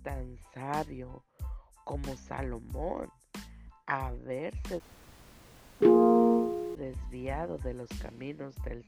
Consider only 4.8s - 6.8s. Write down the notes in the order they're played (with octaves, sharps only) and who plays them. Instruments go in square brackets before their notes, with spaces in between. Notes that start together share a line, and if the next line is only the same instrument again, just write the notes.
[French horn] A#3 [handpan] F4 G#4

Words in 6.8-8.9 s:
desviado de los caminos del